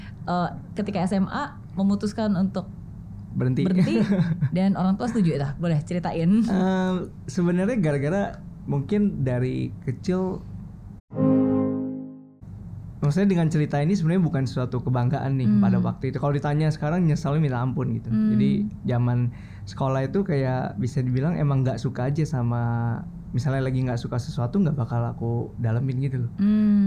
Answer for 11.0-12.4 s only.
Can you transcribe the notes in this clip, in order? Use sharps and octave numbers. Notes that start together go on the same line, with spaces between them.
G#2 D#3 G#3 C4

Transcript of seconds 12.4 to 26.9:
maksudnya dengan cerita ini sebenarnya bukan suatu kebanggaan nih Hmm. pada waktu itu kalau ditanya sekarang nyesalnya minta ampun gitu Hmm. jadi zaman sekolah itu kayak bisa dibilang emang nggak suka aja sama misalnya lagi nggak suka sesuatu nggak bakal aku dalemin gitu loh Hmm.